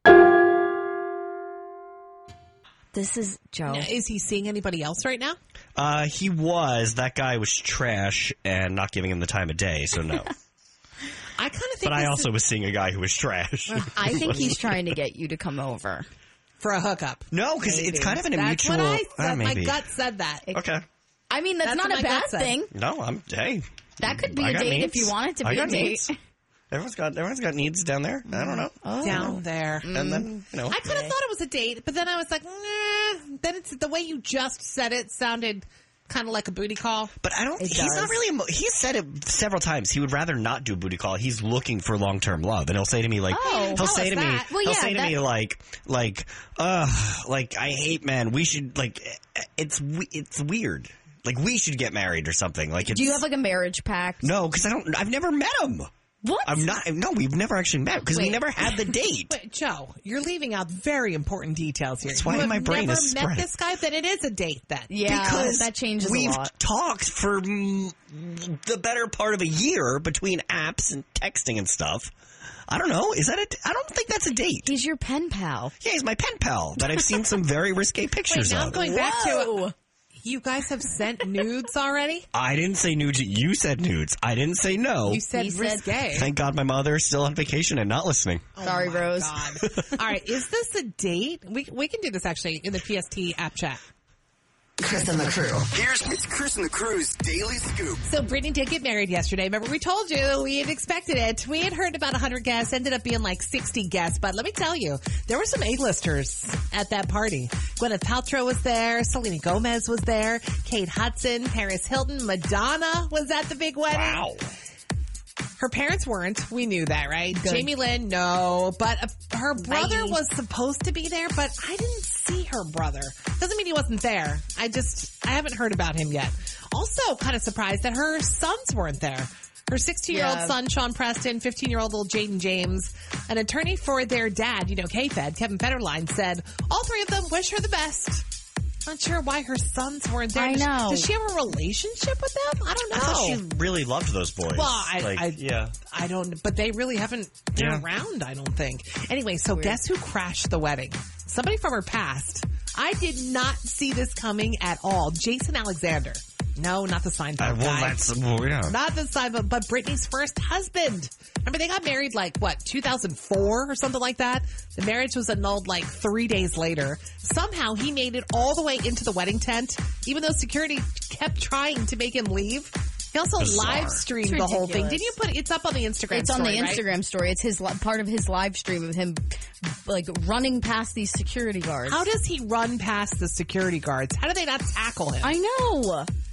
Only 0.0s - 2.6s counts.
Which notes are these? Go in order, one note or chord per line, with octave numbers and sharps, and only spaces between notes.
F4 G4 F5 G#6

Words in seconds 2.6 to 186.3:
this is Joe. Is he seeing anybody else right now? Uh, he was. That guy was trash and not giving him the time of day, so no. I kind of think but I also is was seeing a guy who was trash. I think he's trying to get you to come over. for a hookup. no, because it's kind of in a That's mutual. What I said. my gut said that. Okay. I mean, that's, That's not a bad thing. No, I'm. Hey. That could be I a date needs. if you want it to I be a got date. needs. Everyone's got everyone's got needs down there. I don't know. Oh. Down there. And then you know. I kind of thought it was a date, but then I was like, nah. Then it's the way you just said it sounded kind of like a booty call. But I don't. It he's does. not really. Emo- he's said it several times. He would rather not do booty call. He's looking for long term love, and he'll say to me like, Oh, he'll say us to me. Well, he'll yeah, say to that- me like, like, uh, like I hate men. We should like, it's it's weird. Like we should get married or something. Like, it's, Do you have like a marriage pact? no? Because I don't. I've never met him. What? I'm not. No, we've never actually met because we never had the date. But Joe, you're leaving out very important details here. That's why you have my brain never is met spread. this guy, then it is a date. Then Yeah, because that changes we've a lot. talked for mm, the better part of a year between apps and texting and stuff. I don't know. Is that a? I don't think that's a date. He's your pen pal. Yeah, he's my pen pal that I've seen some very risque Wait, pictures now I'm of. going back to Whoa. You guys have sent nudes already. I didn't say nudes. You said nudes. I didn't say no. You said He said- Thank God my mother is still on vacation and not listening. Oh Sorry, Oh my Rose. God. All right, is this a date? We we can do this actually in the PST app chat. Chris and the crew. Here's it's Chris and the crew's daily scoop. So Britney did get married yesterday. Remember we told you we had expected it. We had heard about 100 guests, ended up being like 60 guests. But let me tell you, there were some A-listers at that party. Gwyneth Paltrow was there. Selena Gomez was there. Kate Hudson, Paris Hilton, Madonna was at the big wedding. Wow. Her parents weren't. We knew that, right? Jamie Lynn, no. But uh, her brother Bye. was supposed to be there, but I didn't see her brother. Doesn't mean he wasn't there. I just, I haven't heard about him yet. Also, kind of surprised that her sons weren't there. Her 16 year old Yeah. son, Sean Preston, 15 year old little Jayden James, an attorney for their dad, you know, K-Fed, Kevin Federline said all three of them wish her the best. I'm not sure why her sons weren't there. I Does- know. Does she have a relationship with them? I don't know. I thought she really loved those boys. Well, I, Like, I, yeah. I don't, but they really haven't been Yeah. around, I don't think. Anyway, so guess who crashed the wedding? Somebody from her past. I did not see this coming at all. Jason Alexander. No, not the Seinfeld Uh, well, guy. that's well, yeah. not the Seinfeld, but Britney's first husband. Remember, they got married like what, 2004 or something like that. The marriage was annulled like three days later. Somehow he made it all the way into the wedding tent, even though security kept trying to make him leave. He also Bizarre. live streamed the whole thing. Didn't you put it it's up on the Instagram? It's on the story, right? Instagram story. It's his part of his live stream of him like running past these security guards. How does he run past the security guards? How do they not tackle him? I know.